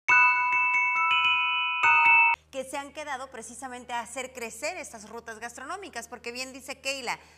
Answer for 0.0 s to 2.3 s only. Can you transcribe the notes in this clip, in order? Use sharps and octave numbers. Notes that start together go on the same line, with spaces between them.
B5 D#6 F#6 C#7 E7
C#7 E7
C#7 E7
B5 E6 C#7 E7
D#7 F#7
D#7 F#7
A#5 D#6 F#6 C#7 E7
C#7 E7